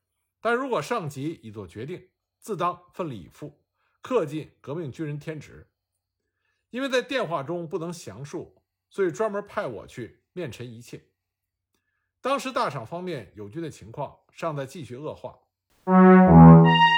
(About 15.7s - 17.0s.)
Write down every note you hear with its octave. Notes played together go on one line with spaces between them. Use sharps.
F#3
E2
A#5